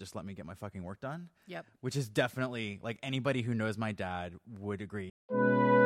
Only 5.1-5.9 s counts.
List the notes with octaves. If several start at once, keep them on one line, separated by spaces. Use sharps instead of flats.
B2 G#3 C#4 B4